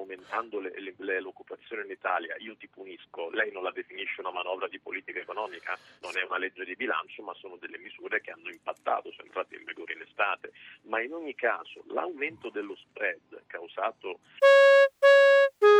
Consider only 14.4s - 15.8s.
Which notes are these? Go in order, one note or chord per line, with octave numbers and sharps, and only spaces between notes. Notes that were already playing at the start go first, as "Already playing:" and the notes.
C#5
C#5
G#4